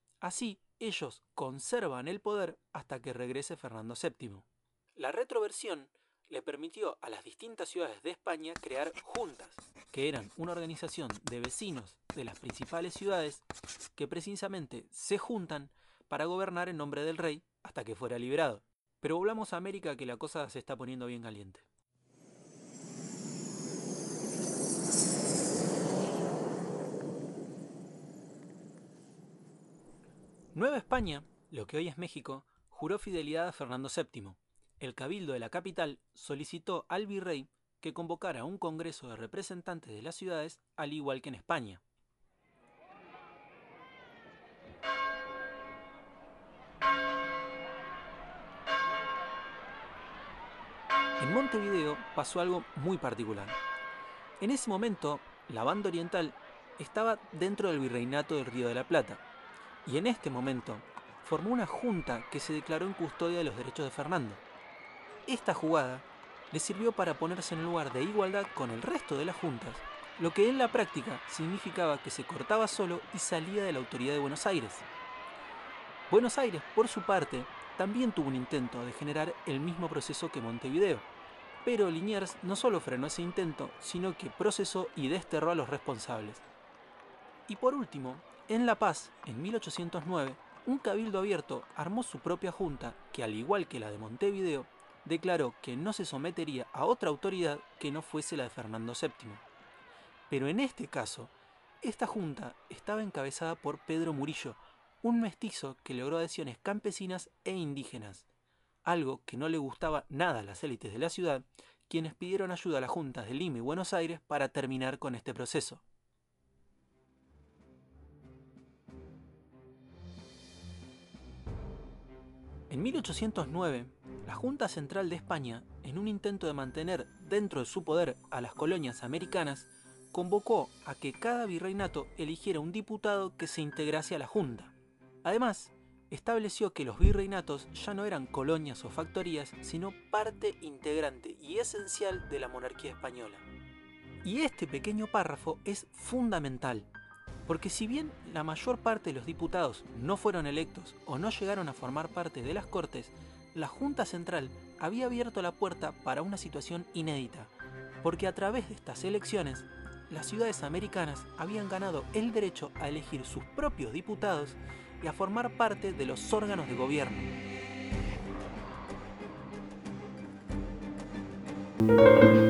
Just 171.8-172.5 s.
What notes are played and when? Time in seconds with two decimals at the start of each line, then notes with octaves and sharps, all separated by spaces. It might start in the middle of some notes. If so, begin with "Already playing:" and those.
Already playing: A2
171.89 A#4
171.98 C#5
172.06 C5
172.17 C#5
172.21 A2 C5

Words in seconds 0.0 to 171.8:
Así, ellos conservan el poder hasta que regrese Fernando VII. La retroversión le permitió a las distintas ciudades de España crear juntas, que eran una organización de vecinos de las principales ciudades que precisamente se juntan para gobernar en nombre del rey hasta que fuera liberado. Pero volvamos a América que la cosa se está poniendo bien caliente. Nueva España, lo que hoy es México, juró fidelidad a Fernando VII. El cabildo de la capital solicitó al virrey que convocara un congreso de representantes de las ciudades al igual que en España. En Montevideo pasó algo muy particular. En ese momento, la banda oriental estaba dentro del virreinato del Río de la Plata, y en este momento formó una junta que se declaró en custodia de los derechos de Fernando. Esta jugada le sirvió para ponerse en lugar de igualdad con el resto de las juntas, lo que en la práctica significaba que se cortaba solo y salía de la autoridad de Buenos Aires. Buenos Aires, por su parte, también tuvo un intento de generar el mismo proceso que Montevideo, pero Liniers no solo frenó ese intento, sino que procesó y desterró a los responsables. Y por último, en La Paz, en 1809, un cabildo abierto armó su propia junta que, al igual que la de Montevideo, declaró que no se sometería a otra autoridad que no fuese la de Fernando VII. Pero en este caso, esta junta estaba encabezada por Pedro Murillo, un mestizo que logró adhesiones campesinas e indígenas, algo que no le gustaba nada a las élites de la ciudad, quienes pidieron ayuda a las juntas de Lima y Buenos Aires para terminar con este proceso. En 1809, la Junta Central de España, en un intento de mantener dentro de su poder a las colonias americanas, convocó a que cada virreinato eligiera un diputado que se integrase a la Junta. Además, estableció que los virreinatos ya no eran colonias o factorías, sino parte integrante y esencial de la monarquía española. Y este pequeño párrafo es fundamental, porque si bien la mayor parte de los diputados no fueron electos o no llegaron a formar parte de las Cortes, la Junta Central había abierto la puerta para una situación inédita, porque a través de estas elecciones las ciudades americanas habían ganado el derecho a elegir sus propios diputados y a formar parte de los órganos de gobierno.